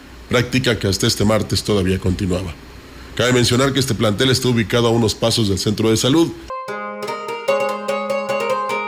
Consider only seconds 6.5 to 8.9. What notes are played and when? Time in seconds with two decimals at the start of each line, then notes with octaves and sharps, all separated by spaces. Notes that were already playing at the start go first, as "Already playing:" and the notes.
Already playing: C5
6.68 G#3
7.03 G#4
7.07 G#3 A#4
7.28 A#4
7.48 G#3 C#5
7.60 C#5
7.69 C5
7.88 G#3 C#5
8.10 C#5
8.29 G#3 C#5
8.40 A#4
8.50 C5
8.69 G#3 A#4